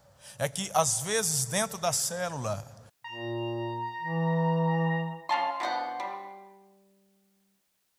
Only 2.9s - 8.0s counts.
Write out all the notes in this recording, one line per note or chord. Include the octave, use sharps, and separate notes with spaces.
A#2 A#5
E3
C#4 F5 A5 C6
B2 D4 C5 F#5
G3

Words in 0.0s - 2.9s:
é que às vezes dentro da célula